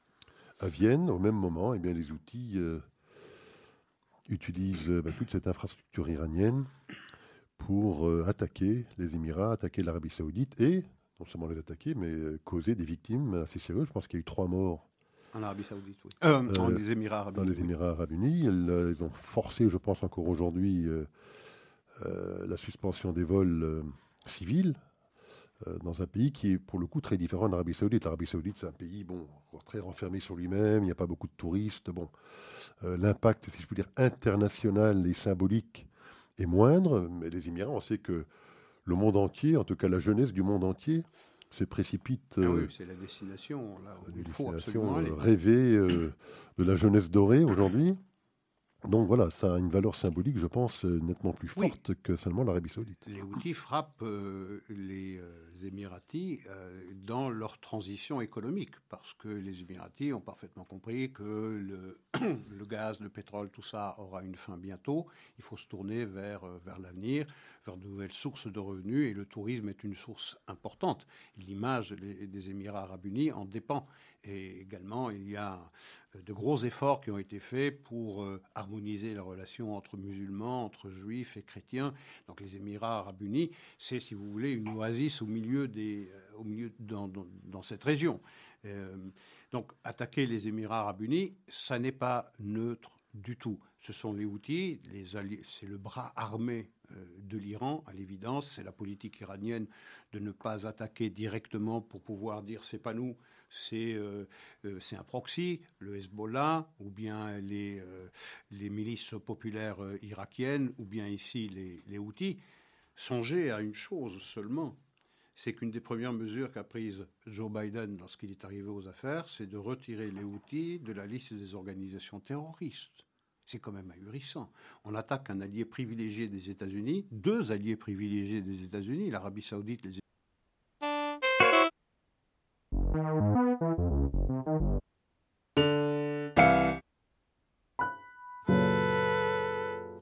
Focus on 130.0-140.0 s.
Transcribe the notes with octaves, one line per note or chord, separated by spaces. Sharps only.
D4
C5
A#3 F#4 C5 C#5
E4
F#1
D#3
G#2
B3
E3
F2
C#2
F#1
C3
D#3
G1
D3 F7
C2 E3 E5 F5 C#7
B5 F#6
F#2 A#2 C#3 A4 B4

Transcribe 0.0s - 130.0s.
à Vienne, au même moment, eh bien, les outils euh, utilisent ben, toute cette infrastructure iranienne pour attaquer les Émirats, attaquer l'Arabie Saoudite et non seulement les attaquer, mais euh, causer des victimes assez sérieuses. Je pense qu'il y a eu trois morts. En Arabie Saoudite, oui. Euh, dans les Émirats Arabes Unis. Dans les Émirats Arabes Unis. Ils, ont forcé, je pense encore aujourd'hui, euh, la suspension des vols civils dans un pays qui est pour le coup très différent de l'Arabie Saoudite. L'Arabie Saoudite, c'est un pays bon, très renfermé sur lui-même, il n'y a pas beaucoup de touristes. Bon, L'impact, si je peux dire, international et symbolique est moindre, mais les Émirats, on sait que le monde entier, en tout cas la jeunesse du monde entier, se précipite. Ah oui, euh, c'est la destination, là, la destination euh, rêvée euh, de la jeunesse dorée aujourd'hui. Donc voilà, ça a une valeur symbolique, je pense, nettement plus forte que seulement l'Arabie saoudite. Les outils frappent les Émiratis dans leur transition économique, parce que les Émiratis ont parfaitement compris que le, le, gaz, le pétrole, tout ça aura une fin bientôt. Il faut se tourner vers, vers l'avenir vers de nouvelles sources de revenus et le tourisme est une source importante. L'image des Émirats arabes unis en dépend. Et également, il y a euh, de gros efforts qui ont été faits pour euh, harmoniser la relation entre musulmans, entre juifs et chrétiens. Donc les Émirats arabes unis, c'est, si vous voulez, une oasis au milieu, des, euh, au milieu dans, dans, cette région. donc attaquer les Émirats arabes unis, ça n'est pas neutre du tout. Ce sont les outils, les c'est le bras armé de l'Iran, à l'évidence. C'est la politique iranienne de ne pas attaquer directement pour pouvoir dire c'est pas nous, c'est euh, euh, c'est un proxy, le Hezbollah, ou bien les, les milices populaires irakiennes, ou bien ici les, Houthis. Songez à une chose seulement, c'est qu'une des premières mesures qu'a prise Joe Biden lorsqu'il est arrivé aux affaires, c'est de retirer les Houthis de la liste des organisations terroristes. C'est quand même ahurissant. On attaque un allié privilégié des États-Unis, deux alliés privilégiés des États-Unis, l'Arabie saoudite, les